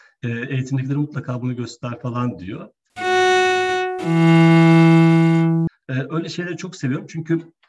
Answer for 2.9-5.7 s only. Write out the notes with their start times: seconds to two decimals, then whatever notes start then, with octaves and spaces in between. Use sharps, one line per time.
3.01 F#4
4.04 E3